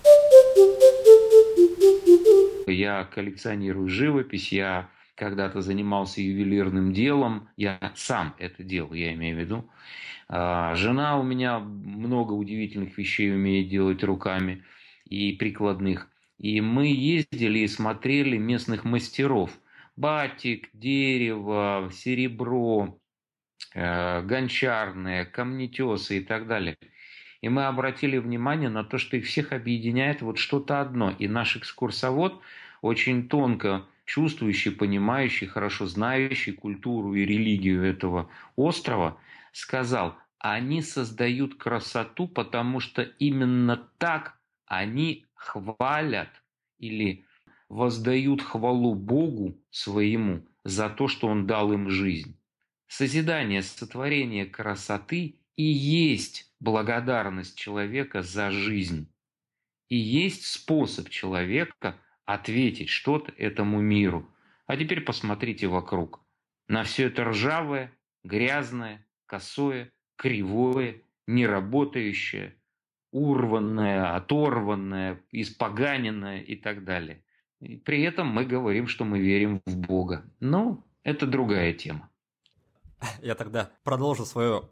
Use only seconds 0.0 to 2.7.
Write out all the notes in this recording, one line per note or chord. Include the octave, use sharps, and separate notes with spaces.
D5
C5
G4
C5
A4
A4
F4
G4
F4
A4
G4